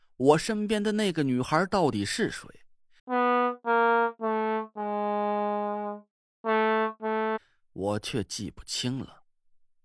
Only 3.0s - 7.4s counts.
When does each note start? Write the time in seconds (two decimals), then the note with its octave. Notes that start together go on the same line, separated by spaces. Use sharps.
3.10 B3
3.67 A#3
4.22 A3
4.78 G#3
6.46 A3
7.03 A3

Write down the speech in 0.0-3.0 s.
我身边的那个女孩到底是谁？